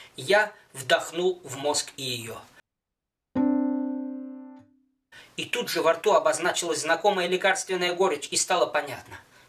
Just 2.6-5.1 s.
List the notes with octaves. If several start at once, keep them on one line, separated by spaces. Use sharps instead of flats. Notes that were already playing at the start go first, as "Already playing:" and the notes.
C4 D4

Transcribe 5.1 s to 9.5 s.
И тут же во рту обозначилась знакомая лекарственная горечь, и стало понятно.